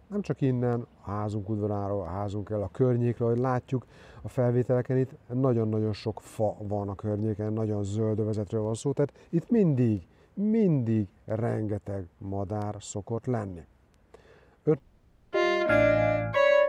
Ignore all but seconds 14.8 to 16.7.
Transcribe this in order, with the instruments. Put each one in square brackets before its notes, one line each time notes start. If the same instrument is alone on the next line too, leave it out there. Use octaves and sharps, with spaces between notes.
[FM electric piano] G3 [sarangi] F4 [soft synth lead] D#5
[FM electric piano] A1 F5 G#5 [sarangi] D4
[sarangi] C#5 [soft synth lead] D5 [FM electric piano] B5 C#6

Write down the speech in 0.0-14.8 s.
Nem csak innen, a házunk udvaráról, a házunk el, a környékről, hogy látjuk a felvételeken, itt nagyon-nagyon sok fa van a környéken, nagyon zöld övezetről van szó, tehát itt mindig, mindig rengeteg madár szokott lenni. Öt